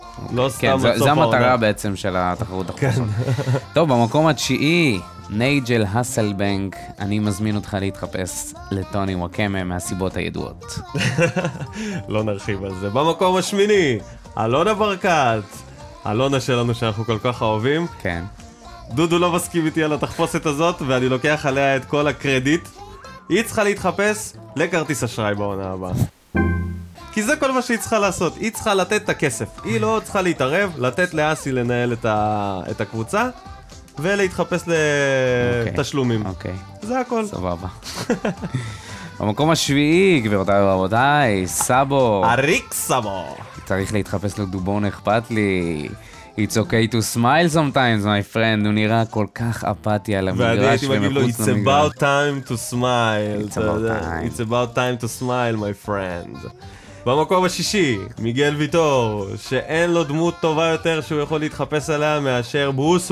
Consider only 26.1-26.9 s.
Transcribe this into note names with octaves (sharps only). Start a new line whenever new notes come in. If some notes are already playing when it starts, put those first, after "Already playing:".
F2 E3 F3 G#3 G5 C6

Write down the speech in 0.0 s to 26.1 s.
לא סתם כן, עד זו- סוף זו העונה. המטרה בעצם של התחרות כן. תחפושות. טוב, במקום התשיעי, נייג'ל הסלבנק, אני מזמין אותך להתחפש לטוני וואקמה מהסיבות הידועות. לא נרחיב על זה. במקום השמיני, אלונה ברקת. אלונה שלנו שאנחנו כל כך אוהבים. כן. דודו לא מסכים איתי על התחפושת הזאת, ואני לוקח עליה את כל הקרדיט. היא צריכה להתחפש לכרטיס אשראי בעונה הבאה.